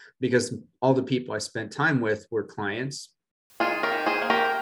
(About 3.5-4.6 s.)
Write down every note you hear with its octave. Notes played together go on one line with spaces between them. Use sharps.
D#3 F4 G#4
G4 A#4
D#3
G#4 C5
A#3
G4 A#4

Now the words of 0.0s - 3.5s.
because all the people I spent time with were clients